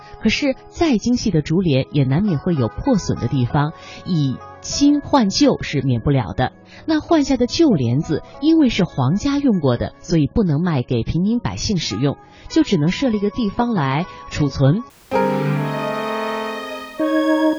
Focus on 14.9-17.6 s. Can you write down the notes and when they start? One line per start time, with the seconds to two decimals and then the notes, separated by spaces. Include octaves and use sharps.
15.11 D3 G3 C4 G#4 A#4
15.57 A3 D#5
16.99 D#4 C#5 G#6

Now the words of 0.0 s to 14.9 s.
可是再精细的竹帘也难免会有破损的地方，以新换旧是免不了的。那换下的旧帘子，因为是皇家用过的，所以不能卖给平民百姓使用，就只能设立一个地方来储存。